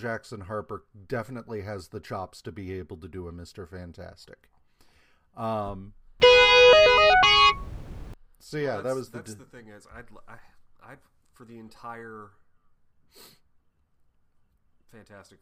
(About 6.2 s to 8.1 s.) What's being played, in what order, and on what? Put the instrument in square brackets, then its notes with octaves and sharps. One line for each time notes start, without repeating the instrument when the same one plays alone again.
[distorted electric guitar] G#4 [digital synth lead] B4
[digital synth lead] B4
D#5
B4
D#5
F#5
[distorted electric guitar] G#4 [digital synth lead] C#6